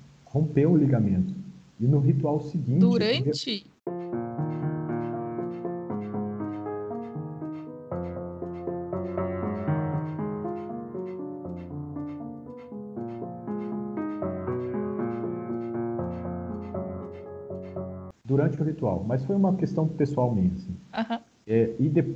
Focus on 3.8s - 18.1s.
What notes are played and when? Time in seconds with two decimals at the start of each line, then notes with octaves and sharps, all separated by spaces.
3.87 F3
4.13 A#2
4.38 D#3
4.62 D#3
4.89 A#2
5.13 A#3
5.38 F3
5.65 F3
5.90 G#2
6.14 G#2
6.40 D#4
6.66 G#4
6.90 A#3
7.15 D#3
7.41 D#4
7.67 B3
7.92 F2
8.16 F2
8.42 F3
8.67 F3
8.93 F#2
9.18 F#2
9.43 G#2
9.68 D#3
9.93 D#3
10.19 G#3
10.44 F4
10.69 A#3
10.94 F#3
11.19 D4
11.45 F2
11.70 D3
11.96 D4
12.20 A#3
12.46 B3
12.72 G#3
12.96 A#2
13.22 F3
13.47 G#3
13.72 G#3
13.97 D#4
14.22 F#2
14.47 B2
14.74 G#3
14.99 A#2
15.23 F3
15.49 A#2
15.74 A#2
15.99 F2
16.25 F2
16.49 G#3
16.74 F#2
17.00 G#4
17.26 G#4
17.50 F#2
17.76 F#2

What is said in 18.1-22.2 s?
Durante o ritual. Mas foi uma questão pessoal minha, assim. Uhum. É, e, de,